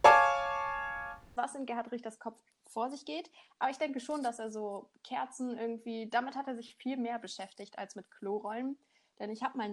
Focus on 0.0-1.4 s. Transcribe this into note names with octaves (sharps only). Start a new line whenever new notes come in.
C#5 F5 G#5 A5 C#6 D6